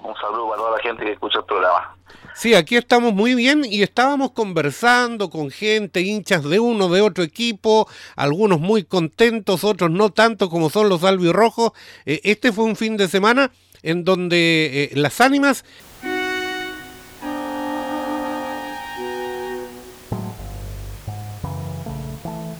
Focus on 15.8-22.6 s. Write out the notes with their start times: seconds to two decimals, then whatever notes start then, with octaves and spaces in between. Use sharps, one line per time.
16.03 C4 D#4 F#4 F#5
17.22 F2 B3 D4 G5 G#5 A#5
18.97 B3 F#4
20.12 A2 F#3 G#3 A3
20.38 G1
21.07 G#2
21.44 F#2 C#3 E3
21.86 A#1 C#3 A3
22.25 E3 A3